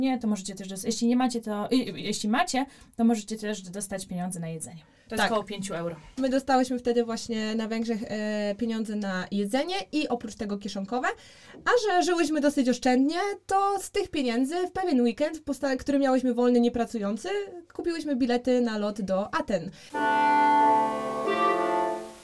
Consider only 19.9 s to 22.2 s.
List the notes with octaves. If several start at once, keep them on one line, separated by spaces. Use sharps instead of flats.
D2 C3 A3 D4
D2 C3 A3
A2 F3 A3 G4
D4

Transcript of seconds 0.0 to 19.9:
nie, to możecie też, jeśli nie macie, to jeśli macie, to możecie też dostać pieniądze na jedzenie. To jest Tak. około 5 euro. My dostałyśmy wtedy właśnie na Węgrzech e, pieniądze na jedzenie i oprócz tego kieszonkowe, a że żyłyśmy dosyć oszczędnie, to z tych pieniędzy w pewien weekend, który miałyśmy wolny, niepracujący, kupiłyśmy bilety na lot do Aten.